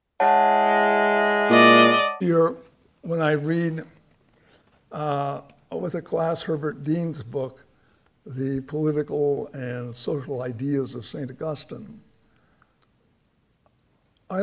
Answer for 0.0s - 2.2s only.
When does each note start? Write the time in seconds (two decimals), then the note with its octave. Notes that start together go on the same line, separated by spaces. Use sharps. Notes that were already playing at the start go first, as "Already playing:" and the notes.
0.20 G#3 E4 C#5 F#5 A5
1.50 A#2 D5 D#5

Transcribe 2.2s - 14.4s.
year when I read uh, with a class Herbert Deane's book, The Political and Social Ideas of St. Augustine, I